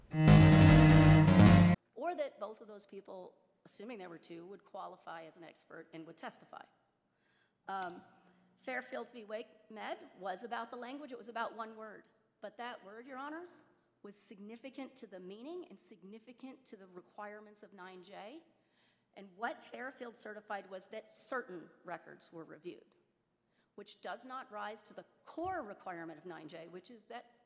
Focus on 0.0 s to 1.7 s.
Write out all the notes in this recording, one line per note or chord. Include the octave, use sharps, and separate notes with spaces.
D#3
G#1 G#2
F#2
G2
F#2
G1 G2
G1 G2
F#2 F3
G#2
G1 G2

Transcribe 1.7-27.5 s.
or that both of those people, assuming there were two, would qualify as an expert and would testify. Um, Fairfield v. Wake Med was about the language, it was about one word. But that word, Your Honors, was significant to the meaning and significant to the requirements of 9J. And what Fairfield certified was that certain records were reviewed, which does not rise to the core requirement of 9J, which is that